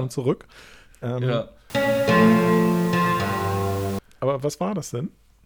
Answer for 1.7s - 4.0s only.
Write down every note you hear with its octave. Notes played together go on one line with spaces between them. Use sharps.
C#4
F3 A3
F3
G2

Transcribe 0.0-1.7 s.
und zurück. Ähm, Ja.